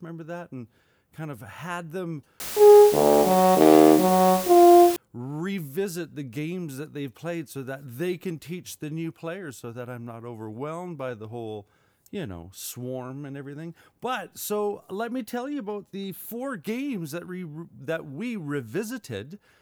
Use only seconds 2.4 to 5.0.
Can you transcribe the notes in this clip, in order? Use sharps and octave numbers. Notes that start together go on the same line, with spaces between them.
G#4
D2
F#3
D#2
F#3
F4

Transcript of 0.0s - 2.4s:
Remember that?" and kind of had them